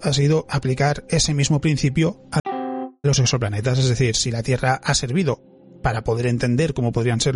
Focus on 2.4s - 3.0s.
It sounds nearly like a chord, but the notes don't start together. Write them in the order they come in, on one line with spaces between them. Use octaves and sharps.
G4 F#4 C4